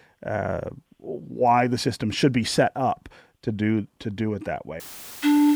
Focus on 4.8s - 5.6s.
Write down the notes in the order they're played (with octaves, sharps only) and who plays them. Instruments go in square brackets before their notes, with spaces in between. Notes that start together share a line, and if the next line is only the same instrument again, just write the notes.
[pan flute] D4